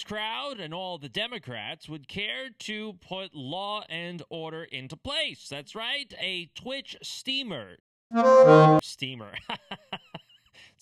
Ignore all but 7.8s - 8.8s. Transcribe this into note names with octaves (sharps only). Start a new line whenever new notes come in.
A#3
C4
D#3